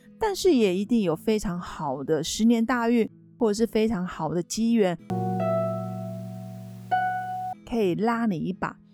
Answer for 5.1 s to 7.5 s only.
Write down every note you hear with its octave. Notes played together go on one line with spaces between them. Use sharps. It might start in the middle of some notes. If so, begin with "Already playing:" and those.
Already playing: A#2 F#3 F#5
E5
F#5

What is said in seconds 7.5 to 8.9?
可以拉你一把，